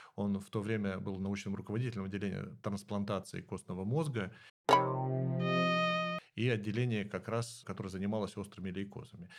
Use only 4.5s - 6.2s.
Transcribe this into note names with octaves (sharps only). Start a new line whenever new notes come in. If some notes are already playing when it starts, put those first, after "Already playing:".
C3 D#3 F3 C#5 B5
D#5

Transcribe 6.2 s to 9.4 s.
и отделения как раз, которое занималось острыми лейкозами.